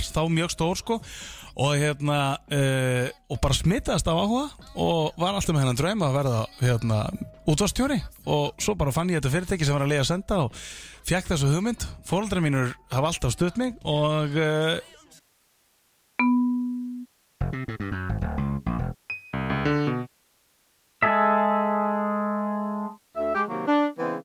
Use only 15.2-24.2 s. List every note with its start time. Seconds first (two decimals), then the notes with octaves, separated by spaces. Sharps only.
16.19 B3
17.40 F1
17.53 C3
17.68 A2
17.80 G2
17.91 F#2
18.09 G#1
18.21 D1
18.38 C#2
18.66 A#1
18.79 E1
19.10 D#7
19.33 C2
19.50 C#2
19.65 D3
19.87 B2
21.03 G#3 G#4 A4 E5
23.15 D2 E5
23.35 G#3 G4
23.48 C3 D#3 F#3 A#3
23.67 D4
23.98 C#3 E3 G#3 B3 C4